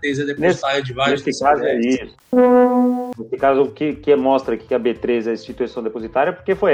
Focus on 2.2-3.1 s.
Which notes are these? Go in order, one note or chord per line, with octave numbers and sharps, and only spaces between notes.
B3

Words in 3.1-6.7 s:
Nesse caso, o que, que mostra que a B3 é a instituição depositária, porque foi